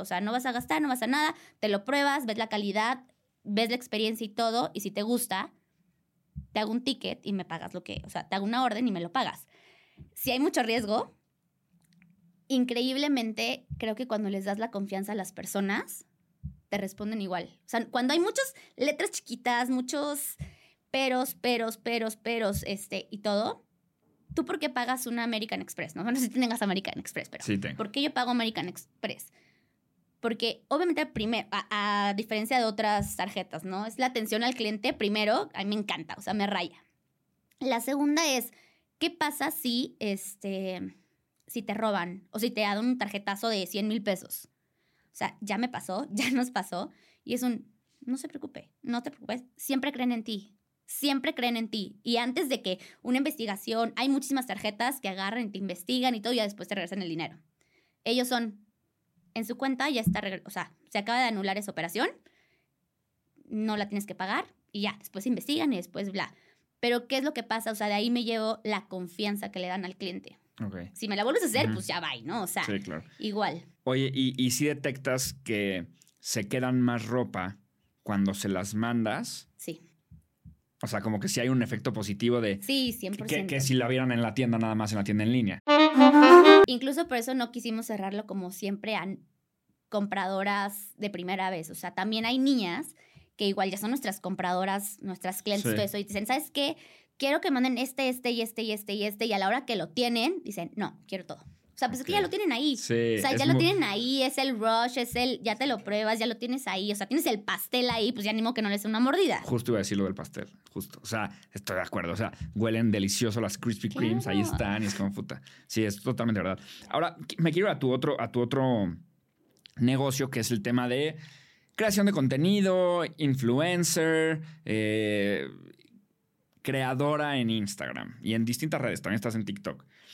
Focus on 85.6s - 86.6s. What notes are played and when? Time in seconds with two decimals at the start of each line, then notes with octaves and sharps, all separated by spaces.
85.69 D4
85.78 D#4
85.95 C4
86.00 D4
86.11 D4
86.22 C4
86.28 F4
86.44 D#4 G4